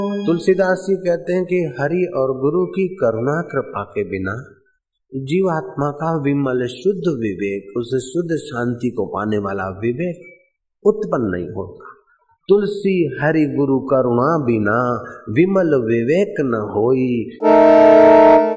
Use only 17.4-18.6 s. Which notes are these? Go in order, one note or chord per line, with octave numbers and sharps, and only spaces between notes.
A3 D#4 A4 A#4